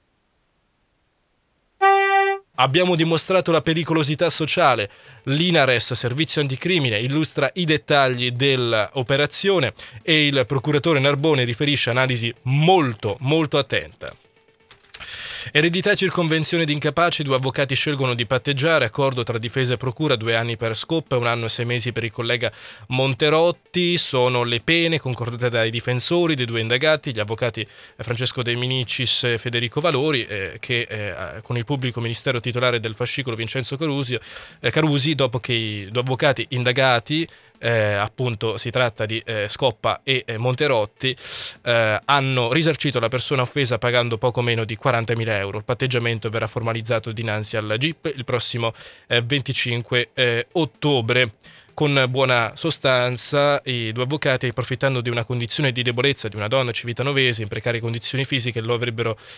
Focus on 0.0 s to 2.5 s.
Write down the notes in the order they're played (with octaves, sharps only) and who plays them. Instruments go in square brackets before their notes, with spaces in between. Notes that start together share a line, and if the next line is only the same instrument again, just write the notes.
[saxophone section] G4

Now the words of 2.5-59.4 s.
Abbiamo dimostrato la pericolosità sociale. L'Inares, servizio anticrimine, illustra i dettagli dell'operazione e il procuratore Narbone riferisce analisi molto, molto attenta. Eredità e circonvenzione di incapaci, due avvocati scelgono di patteggiare, accordo tra difesa e procura, due anni per Scoppa, un anno e sei mesi per il collega Monterotti, sono le pene concordate dai difensori dei due indagati, gli avvocati Francesco De Minicis e Federico Valori, eh, che eh, con il pubblico ministero titolare del fascicolo Vincenzo Carusi, eh, Carusi dopo che i due avvocati indagati eh, appunto si tratta di eh, Scoppa e eh, Monterotti, eh, hanno risarcito la persona offesa pagando poco meno di 40.000 euro. Il patteggiamento verrà formalizzato dinanzi al GIP il prossimo 25 eh, eh, ottobre. Con buona sostanza, i due avvocati, approfittando di una condizione di debolezza di una donna civitanovese in precarie condizioni fisiche, lo avrebbero